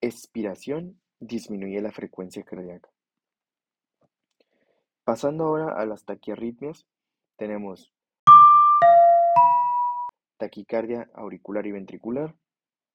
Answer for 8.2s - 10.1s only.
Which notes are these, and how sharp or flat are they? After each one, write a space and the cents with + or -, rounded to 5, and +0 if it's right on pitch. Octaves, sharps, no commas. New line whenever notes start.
D6 +15
F5 -30
B5 -25